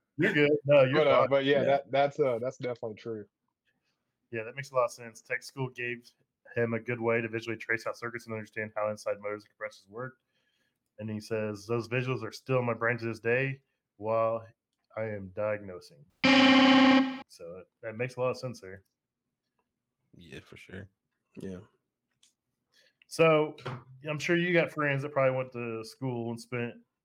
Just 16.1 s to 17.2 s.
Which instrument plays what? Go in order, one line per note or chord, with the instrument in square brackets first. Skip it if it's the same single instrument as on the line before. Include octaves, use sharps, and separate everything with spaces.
[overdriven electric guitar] C4 C#4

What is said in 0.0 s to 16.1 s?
You're good. No, you're but uh, fine. but yeah, Yeah. that that's uh that's definitely true. Yeah, that makes a lot of sense. Tech school gave him a good way to visually trace out circuits and understand how inside motors and compressors work. And he says those visuals are still in my brain to this day while I am diagnosing.